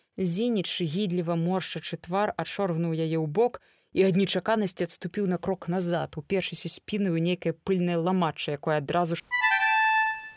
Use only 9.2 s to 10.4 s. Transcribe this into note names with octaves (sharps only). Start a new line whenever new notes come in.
B5
A5
G5
A5